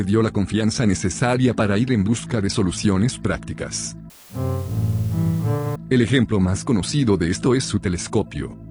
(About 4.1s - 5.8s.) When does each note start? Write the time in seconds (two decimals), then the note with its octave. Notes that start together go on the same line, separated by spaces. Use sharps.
4.31 F#2 C3
4.67 A1 F#2
5.09 G2 E3
5.41 A#2 D3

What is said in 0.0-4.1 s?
dio la confianza necesaria para ir en busca de soluciones prácticas.